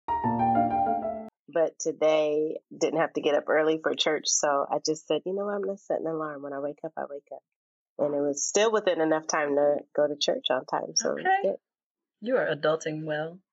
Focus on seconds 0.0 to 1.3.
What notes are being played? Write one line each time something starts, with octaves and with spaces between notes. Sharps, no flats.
A#5
A#2 A5
G5
D4 F5
G5
A3 F5
E5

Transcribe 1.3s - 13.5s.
But today, didn't have to get up early for church. So I just said, you know what? I'm going to set an alarm. When I wake up, I wake up and it was still within enough time to go to church on time. So okay. You are adulting well.